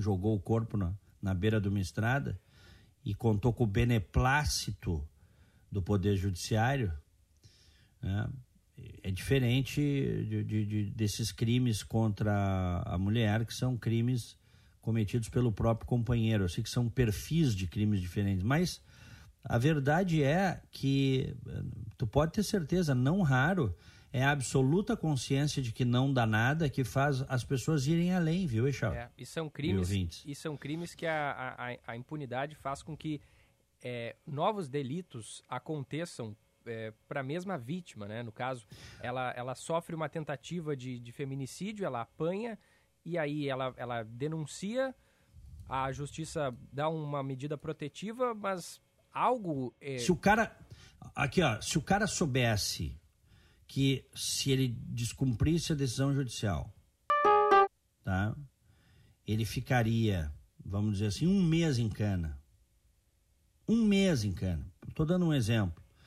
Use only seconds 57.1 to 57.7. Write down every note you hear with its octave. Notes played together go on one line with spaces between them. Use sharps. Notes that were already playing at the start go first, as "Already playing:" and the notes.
Already playing: D5
G#4
G4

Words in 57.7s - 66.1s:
tá? Ele ficaria, vamos dizer assim, um mês em cana. Um mês em cana. Estou dando um exemplo.